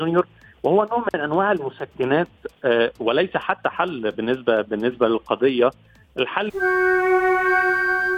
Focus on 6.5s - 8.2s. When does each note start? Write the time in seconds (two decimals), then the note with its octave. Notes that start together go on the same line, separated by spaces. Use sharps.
6.53 G4
6.60 F#4 G6
7.45 G6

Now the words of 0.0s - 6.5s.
جونيور. وهو نوع من أنواع المسكنات وليس حتى حل بالنسبة بالنسبة للقضية. الحل